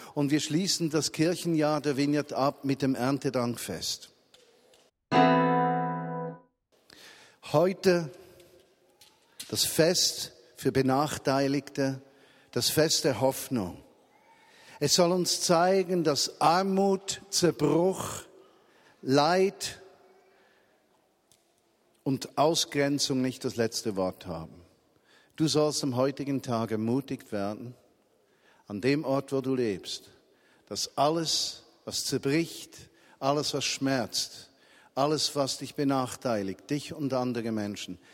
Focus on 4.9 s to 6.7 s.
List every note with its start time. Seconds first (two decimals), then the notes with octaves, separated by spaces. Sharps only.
5.12 E3 B3 C4 F#4 A4